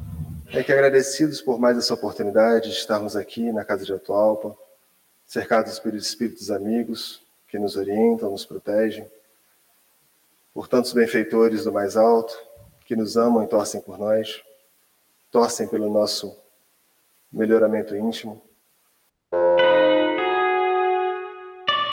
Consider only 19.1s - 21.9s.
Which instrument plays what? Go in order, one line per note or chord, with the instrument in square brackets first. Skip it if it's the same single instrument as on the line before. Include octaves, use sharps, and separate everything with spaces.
[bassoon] F2
[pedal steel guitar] D#4 B4
[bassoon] F#4 [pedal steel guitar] G#4
[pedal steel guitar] D5 C#6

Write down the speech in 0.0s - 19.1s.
é que agradecidos por mais essa oportunidade de estarmos aqui na Casa de Atualpa, cercados por espíritos amigos que nos orientam, nos protegem, por tantos benfeitores do mais alto que nos amam e torcem por nós torcem pelo nosso melhoramento íntimo,